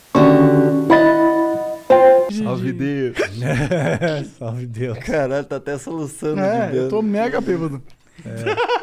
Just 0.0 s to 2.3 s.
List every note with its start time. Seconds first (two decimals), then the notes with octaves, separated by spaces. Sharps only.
0.15 D3 D#3 C#4 F#4 G4 C#6
0.90 E4 D#5 F#5 B5 A6
1.90 F4 C5 G5